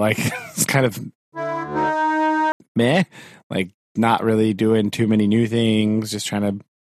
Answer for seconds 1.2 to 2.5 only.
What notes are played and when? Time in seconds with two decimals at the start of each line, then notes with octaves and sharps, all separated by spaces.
1.35 D3 E4
1.62 D2
1.74 D#4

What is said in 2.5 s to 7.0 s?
meh, like not really doing too many new things, just trying